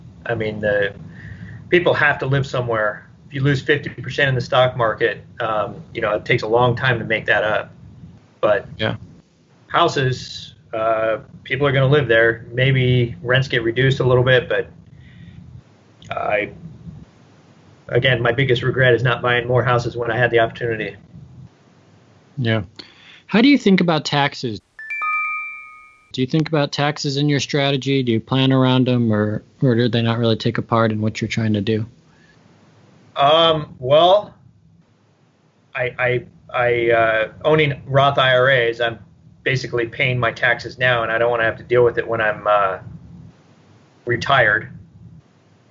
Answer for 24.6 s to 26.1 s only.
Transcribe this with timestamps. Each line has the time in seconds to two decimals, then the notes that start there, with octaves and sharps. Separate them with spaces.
24.79 A6
24.90 D7
25.02 D#6
25.13 D7
25.25 C#7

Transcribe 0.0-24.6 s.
I mean, the people have to live somewhere. If you lose 50% in the stock market, um, you know it takes a long time to make that up. But yeah, houses, uh, people are going to live there. Maybe rents get reduced a little bit, but I again, my biggest regret is not buying more houses when I had the opportunity. Yeah. How do you think about taxes?